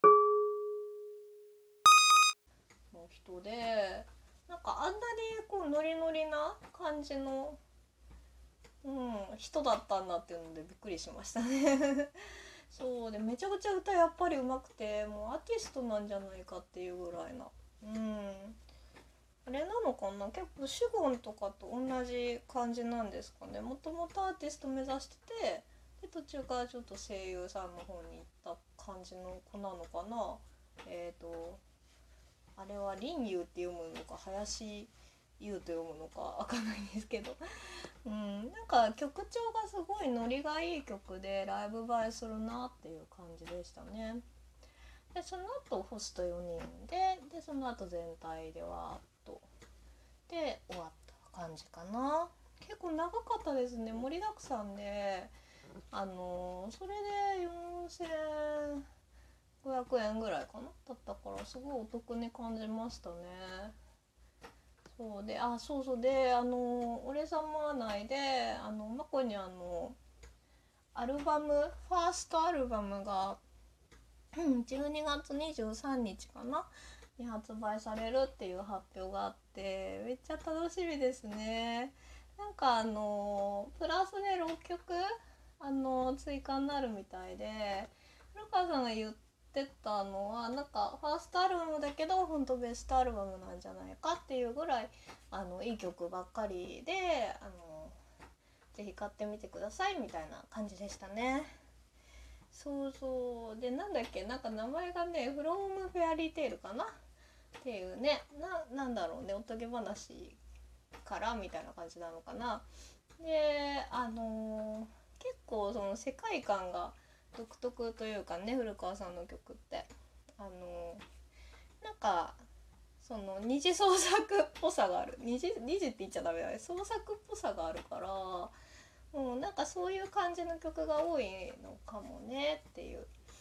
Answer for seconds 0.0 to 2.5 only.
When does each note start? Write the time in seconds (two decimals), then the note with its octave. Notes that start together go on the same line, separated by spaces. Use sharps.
0.04 G#4
1.86 D#6